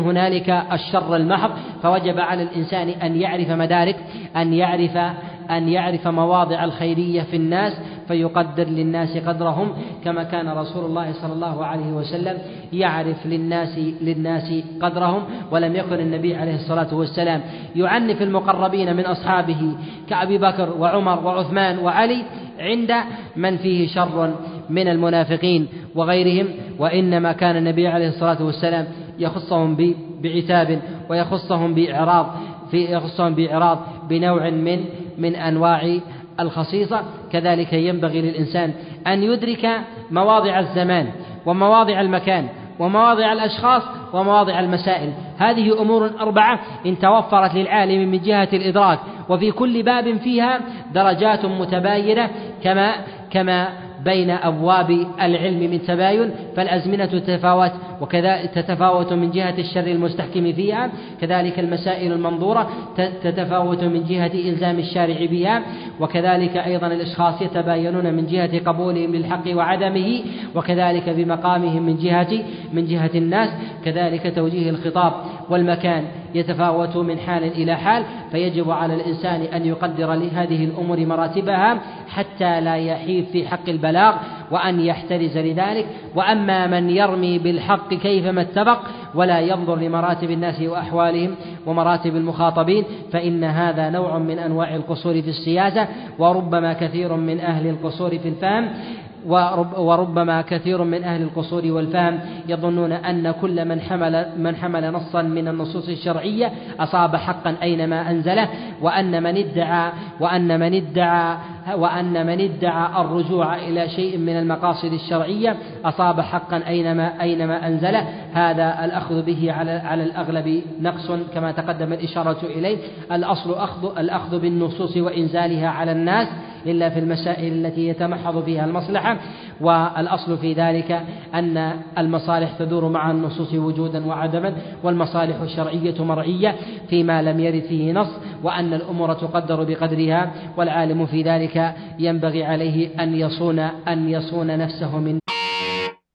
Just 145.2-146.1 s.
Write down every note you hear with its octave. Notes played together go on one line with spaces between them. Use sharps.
F#3 A#4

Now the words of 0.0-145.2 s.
هنالك الشر المحض. فوجب على الإنسان أن يعرف مدارك أن يعرف أن يعرف مواضع الخيرية في الناس فيقدر للناس قدرهم. كما كان رسول الله صلى الله عليه وسلم يعرف للناس للناس قدرهم. ولم يكن النبي عليه الصلاة والسلام يعنف المقربين من أصحابه كأبي بكر وعمر وعثمان وعلي عند من فيه شر من المنافقين وغيرهم وإنما كان النبي عليه الصلاة والسلام يخصهم بعتاب ويخصهم بإعراض في يخصهم بإعراض بنوع من من أنواع الخصيصة. كذلك ينبغي للإنسان أن يدرك مواضع الزمان ومواضع المكان ومواضع الأشخاص ومواضع المسائل. هذه أمور أربعة إن توفرت للعالم من جهة الإدراك وفي كل باب فيها درجات متباينة كما كما بين أبواب العلم من تباين فالأزمنة تتفاوت وكذا تتفاوت من جهة الشر المستحكم فيها كذلك المسائل المنظورة تتفاوت من جهة إلزام الشارع بها وكذلك أيضا الأشخاص يتباينون من جهة قبولهم للحق وعدمه وكذلك بمقامهم من جهة من جهة الناس كذلك توجيه الخطاب والمكان. يتفاوت من حال إلى حال فيجب على الإنسان أن يقدر لهذه الأمور مراتبها حتى لا يحيف في حق البلاغ وأن يحترز لذلك. وأما من يرمي بالحق كيفما اتفق ولا ينظر لمراتب الناس وأحوالهم ومراتب المخاطبين فإن هذا نوع من أنواع القصور في السياسة وربما كثير من أهل القصور في الفهم ورب وربما كثير من أهل القصور والفهم يظنون أن كل من حمل من حمل نصا من النصوص الشرعية أصاب حقا أينما أنزله وأن من ادعى وأن من ادعى وأن من ادعى الرجوع إلى شيء من المقاصد الشرعية أصاب حقا أينما أينما أنزله. هذا الأخذ به على على الأغلب نقص كما تقدم الإشارة إليه. الأصل أخذ الأخذ بالنصوص وإنزالها على الناس إلا في المسائل التي يتمحض فيها المصلحة والأصل في ذلك أن المصالح تدور مع النصوص وجودا وعدما والمصالح الشرعية مرعية فيما لم يرد فيه نص وأن الأمور تقدر بقدرها والعالم في ذلك ينبغي عليه أن يصون أن يصون نفسه من